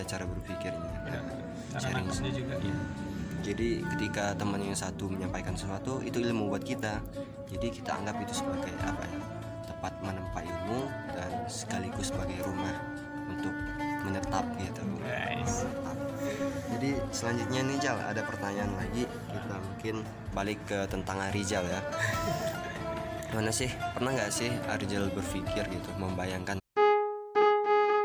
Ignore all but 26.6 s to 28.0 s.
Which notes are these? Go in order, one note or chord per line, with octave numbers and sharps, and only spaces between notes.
G#4
G#4
G#4